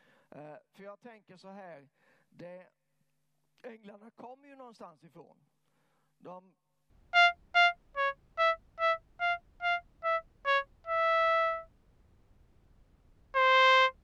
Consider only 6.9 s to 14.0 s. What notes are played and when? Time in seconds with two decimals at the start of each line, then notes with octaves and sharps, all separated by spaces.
7.14 F5
7.55 F5
7.97 C#5
8.38 E5
8.80 E5
9.21 F5
9.62 F5
10.04 E5
10.46 C#5
10.87 E5
13.36 C5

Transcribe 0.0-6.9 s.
Eh, för jag tänker så här, det, änglarna kommer ju någonstans ifrån. De